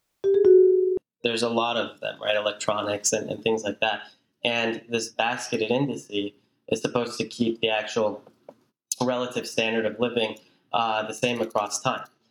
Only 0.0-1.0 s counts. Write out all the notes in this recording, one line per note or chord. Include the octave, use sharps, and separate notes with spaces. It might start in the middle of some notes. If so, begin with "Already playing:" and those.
G4
G#4
F#4